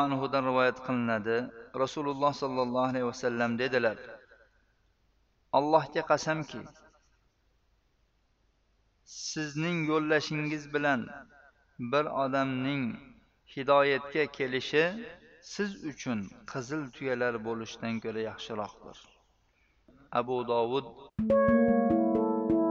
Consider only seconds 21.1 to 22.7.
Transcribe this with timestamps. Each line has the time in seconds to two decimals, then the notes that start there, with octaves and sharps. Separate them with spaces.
21.19 A3
21.30 C#5
21.48 A#3
21.68 G#3
21.90 E4
22.15 A4
22.50 E4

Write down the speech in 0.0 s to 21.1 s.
anhudan rivoyat qilinadi rasululloh sollallohu alayhi vasallam dedilar allohga qasamki sizning yo'llashingiz bilan bir odamning hidoyatga kelishi siz uchun qizil tuyalar bo'lishdan ko'ra yaxshiroqdir. Abu dovud